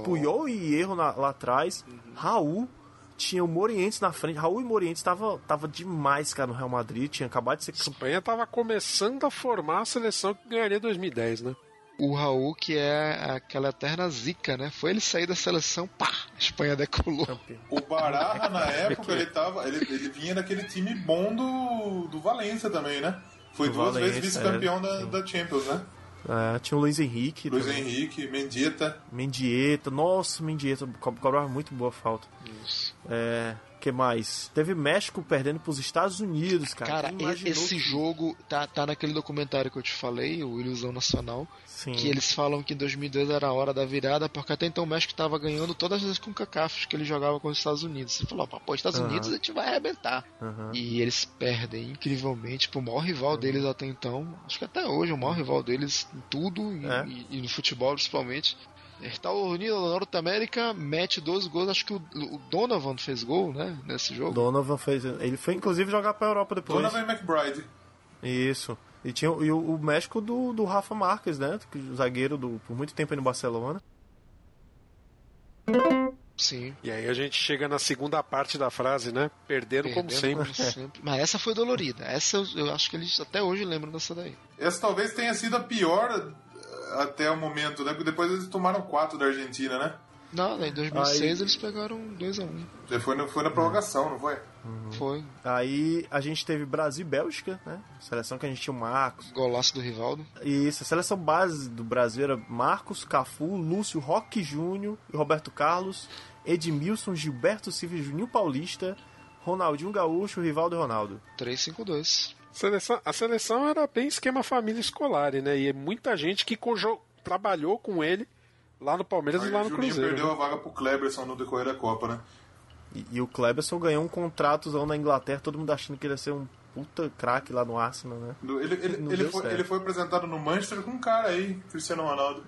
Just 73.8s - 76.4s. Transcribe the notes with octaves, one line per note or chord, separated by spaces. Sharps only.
A3
B3
C5
E4
C4